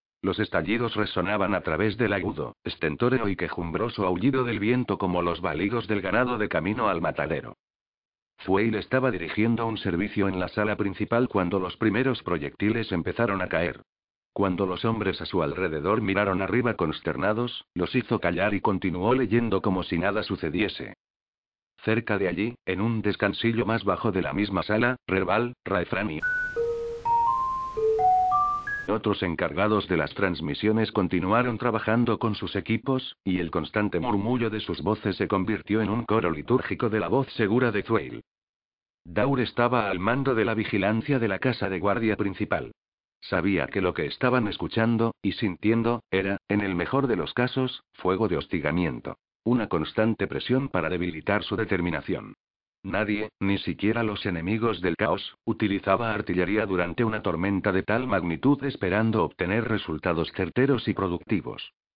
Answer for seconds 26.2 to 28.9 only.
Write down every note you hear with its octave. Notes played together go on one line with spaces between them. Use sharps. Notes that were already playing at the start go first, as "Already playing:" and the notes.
F#6
A#4
A#5
C6
A4
F#5
D6
G#6